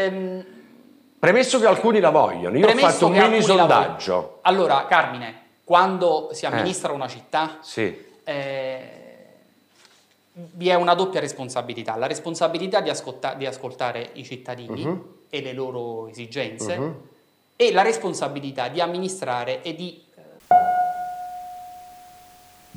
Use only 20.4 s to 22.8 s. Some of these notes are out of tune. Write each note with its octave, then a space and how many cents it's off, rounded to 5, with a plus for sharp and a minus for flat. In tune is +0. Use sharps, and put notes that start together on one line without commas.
F#5 -40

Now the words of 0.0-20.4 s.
Ehm, Premesso che alcuni la vogliono, io ho fatto un mini sondaggio. Allora, Carmine, quando si amministra eh. una città, sì. eh, vi è una doppia responsabilità. La responsabilità di, ascolta- di ascoltare i cittadini uh-huh. e le loro esigenze uh-huh. e la responsabilità di amministrare e di, eh,